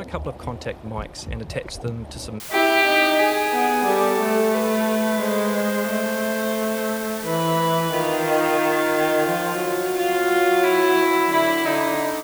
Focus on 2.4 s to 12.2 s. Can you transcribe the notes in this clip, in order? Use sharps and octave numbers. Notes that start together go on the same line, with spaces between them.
E4 G4
D#4
G#4
B3
G3 A4
A3
B4
G#3 C5
A3
E3 B4
D#3 F4
F3
F#3
F4
E4
D3 E4
D3 D#4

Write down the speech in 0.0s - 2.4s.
a couple of contact mics and attached them to some